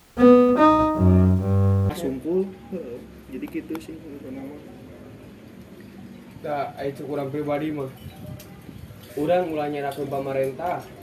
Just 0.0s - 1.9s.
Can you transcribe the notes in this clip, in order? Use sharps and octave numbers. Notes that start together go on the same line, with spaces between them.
B3
D#4
F#2
G2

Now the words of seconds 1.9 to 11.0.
mas sungkul Heeh. jadi gitu sih nama tak itu kurang pribadi mah. Orang ulah nyalakan pemerintah